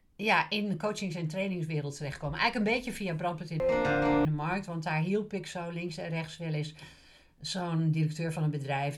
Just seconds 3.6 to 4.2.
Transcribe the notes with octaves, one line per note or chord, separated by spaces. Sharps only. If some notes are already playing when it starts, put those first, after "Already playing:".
Already playing: F3 C4
A#3 D4
D3 C5 F5
A#3 D4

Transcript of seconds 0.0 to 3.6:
ja, in de coachings- en trainingswereld terechtgekomen. Eigenlijk een beetje via Brandpunt in